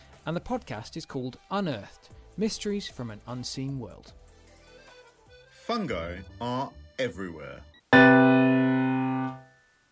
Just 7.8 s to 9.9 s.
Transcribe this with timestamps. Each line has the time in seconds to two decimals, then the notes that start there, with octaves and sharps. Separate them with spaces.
7.93 C3 B4 A6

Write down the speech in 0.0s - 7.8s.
and the podcast is called Unearthed Mysteries from an Unseen World. Fungi are everywhere